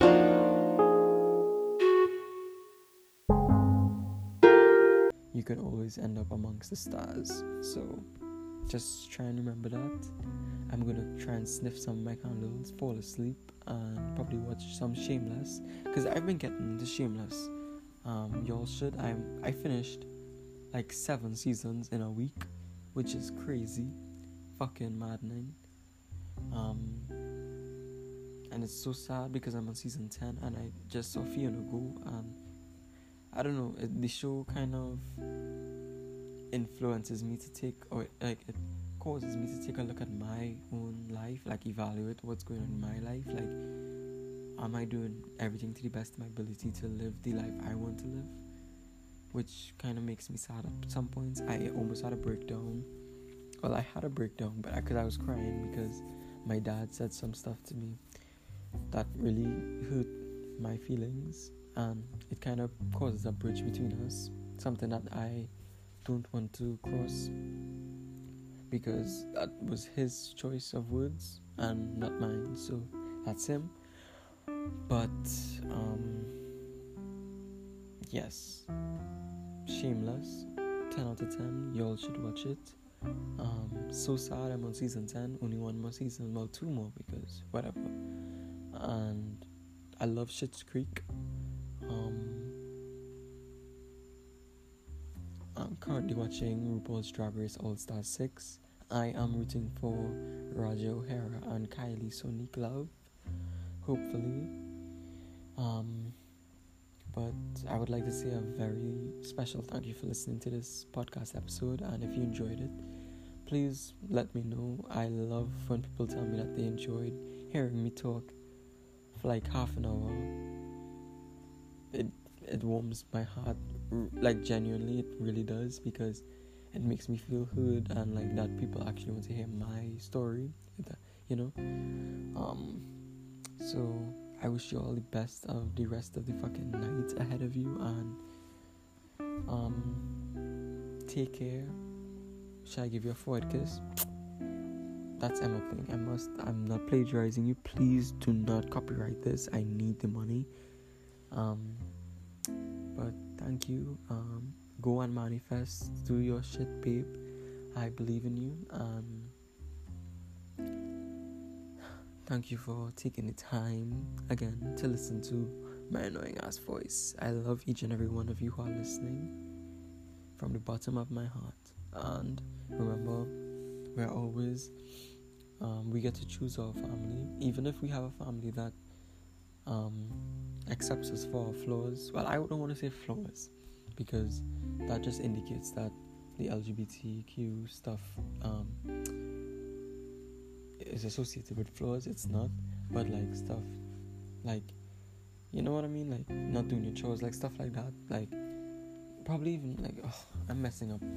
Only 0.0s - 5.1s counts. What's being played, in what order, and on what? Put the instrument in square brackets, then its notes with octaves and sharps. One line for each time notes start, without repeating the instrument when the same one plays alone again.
[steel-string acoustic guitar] F3 D#4 F4 [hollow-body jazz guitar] A#3 D4 F#4
[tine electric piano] G#4
[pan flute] F#4
[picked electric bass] F#1 G#3
G2 G#3 C4
[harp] F4 G4 A#4